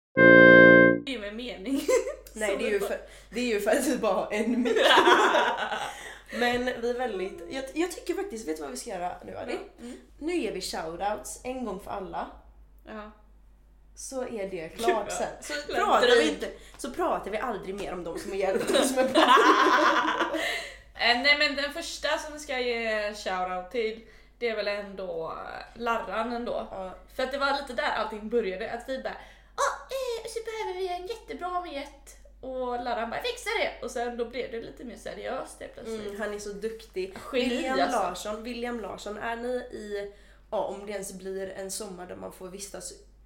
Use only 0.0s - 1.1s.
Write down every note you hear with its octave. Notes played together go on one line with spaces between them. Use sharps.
A#1 C5